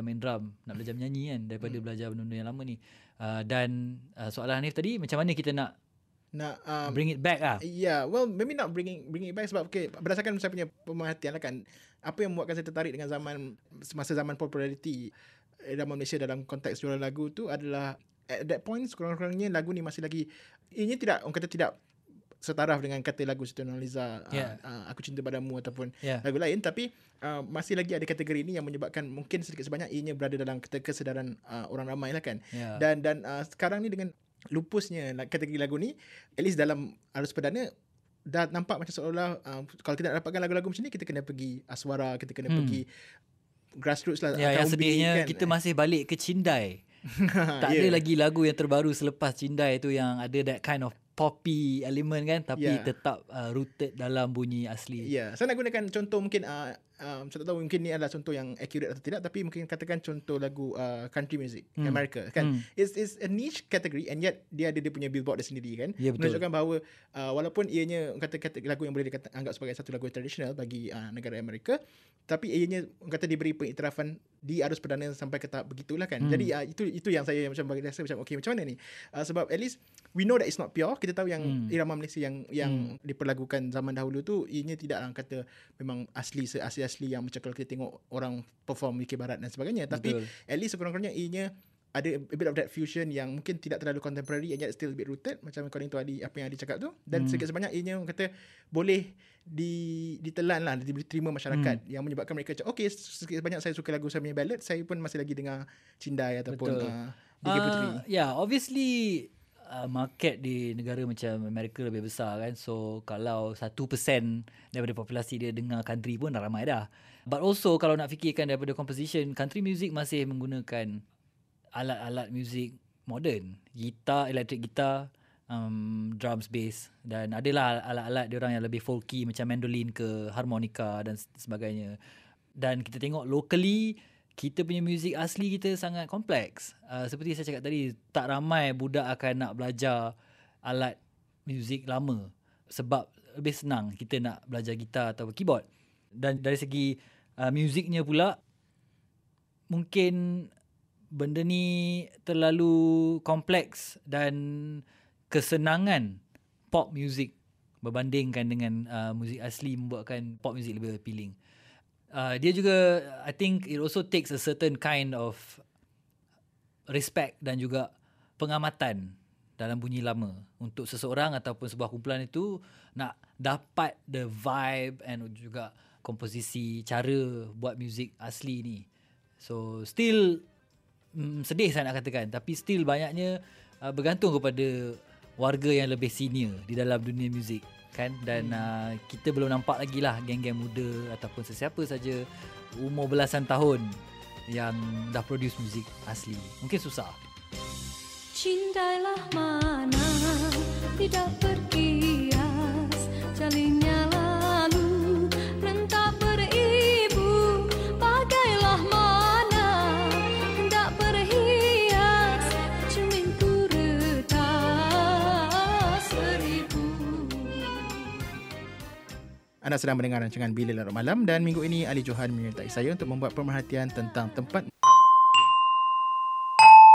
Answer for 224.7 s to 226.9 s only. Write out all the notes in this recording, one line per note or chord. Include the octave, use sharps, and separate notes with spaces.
C6
F7
A5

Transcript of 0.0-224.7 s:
main drum, nak belajar menyanyi kan daripada hmm. belajar benda-benda yang lama ni. Uh, dan uh, soalan Hanif tadi macam mana kita nak Nak um, bring it back ah? Yeah, well maybe not bringing bringing it back sebab okay, berdasarkan saya punya pemerhatian lah kan apa yang membuatkan saya tertarik dengan zaman semasa zaman populariti eh, dalam Malaysia dalam konteks jualan lagu tu adalah at that point sekurang-kurangnya lagu ni masih lagi ini tidak orang kata tidak setaraf dengan kata lagu Siti Nurhaliza Yeah. uh, uh, aku cinta padamu ataupun Yeah. lagu lain tapi uh, masih lagi ada kategori ini yang menyebabkan mungkin sedikit sebanyak ianya berada dalam kesedaran uh, orang ramai lah kan Yeah. dan dan uh, sekarang ni dengan lupusnya kategori lagu ni at least dalam arus perdana dah nampak macam seolah uh, kalau kita nak dapatkan lagu-lagu macam ni kita kena pergi Aswara kita kena hmm. pergi grassroots lah Ya, yang sedihnya kan. kita masih balik ke Cindai. tak ada Yeah. lagi lagu yang terbaru selepas Cindai tu yang ada that kind of poppy element kan tapi Yeah. tetap uh, rooted dalam bunyi asli. Ya, saya nak gunakan contoh mungkin uh, um, saya tak tahu mungkin ni adalah contoh yang accurate atau tidak tapi mungkin katakan contoh lagu uh, country music hmm. America kan. Hmm. It's it's a niche category and yet dia ada dia punya billboard dia sendiri kan. Ya, betul. Menunjukkan bahawa uh, walaupun ianya kata kata lagu yang boleh dikata, anggap sebagai satu lagu tradisional bagi uh, negara Amerika tapi ianya kata diberi pengiktirafan di arus perdana sampai ke tahap begitulah kan. Hmm. Jadi uh, itu itu yang saya macam bagi rasa macam okay macam mana ni? Uh, sebab at least we know that it's not pure. Kita tahu yang hmm. irama Malaysia yang yang hmm. diperlagukan zaman dahulu tu ianya tidak orang kata memang asli seasli-asli yang macam kalau kita tengok orang perform UK Barat dan sebagainya. Tapi Betul. at least sekurang-kurangnya ianya ada a bit of that fusion yang mungkin tidak terlalu contemporary and yet still a bit rooted macam according to Adi apa yang Adi cakap tu dan hmm. sedikit sebanyak ianya orang kata boleh di ditelan lah diterima masyarakat hmm. yang menyebabkan mereka cakap okay sedikit sebanyak saya suka lagu saya punya ballad saya pun masih lagi dengar Cindai ataupun Betul. uh, DK Puteri Uh, yeah, obviously uh, market di negara macam Amerika lebih besar kan. So kalau 1% daripada populasi dia dengar country pun dah ramai dah. But also kalau nak fikirkan daripada composition, country music masih menggunakan alat-alat muzik modern. Gitar, electric guitar, um, drums, bass dan adalah alat-alat dia orang yang lebih folky macam mandolin ke harmonika dan sebagainya. Dan kita tengok locally kita punya muzik asli kita sangat kompleks. Uh, seperti saya cakap tadi, tak ramai budak akan nak belajar alat muzik lama sebab lebih senang kita nak belajar gitar atau keyboard. Dan dari segi uh, muziknya pula mungkin benda ni terlalu kompleks dan kesenangan pop music berbandingkan dengan uh, muzik asli membuatkan pop music lebih appealing. Uh, dia juga I think it also takes a certain kind of respect dan juga pengamatan dalam bunyi lama. Untuk seseorang ataupun sebuah kumpulan itu nak dapat the vibe and juga komposisi cara buat muzik asli ni. So still mm, sedih saya nak katakan. Tapi still banyaknya uh, bergantung kepada warga yang lebih senior di dalam dunia muzik kan dan hmm. uh, kita belum nampak lagi lah geng-geng muda ataupun sesiapa saja umur belasan tahun yang dah produce muzik asli. Mungkin susah. Cintailah mana tidak berkias Jalinnya lalu Anda sedang mendengar rancangan Bila Larut Malam dan minggu ini Ali Johan menyertai saya untuk membuat pemerhatian tentang tempat